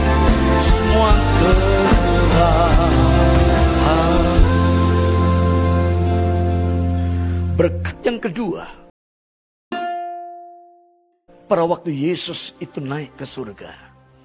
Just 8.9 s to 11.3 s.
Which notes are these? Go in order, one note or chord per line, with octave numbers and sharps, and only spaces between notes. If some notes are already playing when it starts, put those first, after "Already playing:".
F4